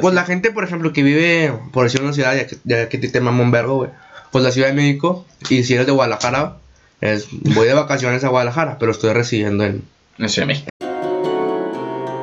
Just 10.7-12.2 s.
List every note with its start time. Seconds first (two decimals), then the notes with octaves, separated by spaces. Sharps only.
10.81 C4 D#4 F#4 F5
11.02 F#3 F#4
11.24 F#3 A3 C#4 F#5
11.48 E4
11.73 C3 A#4
12.07 G4